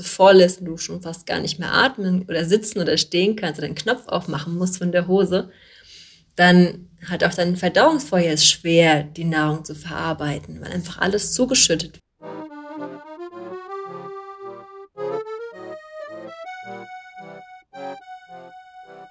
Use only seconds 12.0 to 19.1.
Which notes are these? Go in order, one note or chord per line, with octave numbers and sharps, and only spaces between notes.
A2 E3 G3 D#4
D4
D#4
C3 F3 D4
D4
D#4
F4
A2 F4
F#3
F#4
G4
C#3 F3
A#2 G3
C#3 F3 G#4
A4
A4
A#4
A2 F#3 D#5
D5
A2 F3 D#5
E5
F#5
A#2 G3
C3 E3 G3
C#3 F#3 G5
F#5
C3 F3
C3 E3 G3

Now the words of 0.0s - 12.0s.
voll ist und du schon fast gar nicht mehr atmen oder sitzen oder stehen kannst oder den Knopf aufmachen musst von der Hose, dann hat auch dein Verdauungsfeuer es schwer, die Nahrung zu verarbeiten, weil einfach alles zugeschüttet